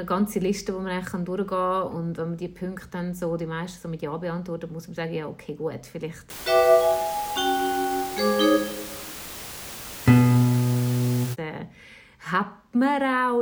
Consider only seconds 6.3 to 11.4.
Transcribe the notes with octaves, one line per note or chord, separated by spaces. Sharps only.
F#4 B4 E5 G5 D6
G#5
C#4 F#4 G5
G#3 G#4 C5 D6
D#4 G#4 C5 C#5
B2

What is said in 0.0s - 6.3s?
ganze Liste, wo man eigentlich durchgehen kann. Und wenn man die Punkte dann so, die meisten so mit Ja beantwortet, muss man sagen, ja, okay, gut, vielleicht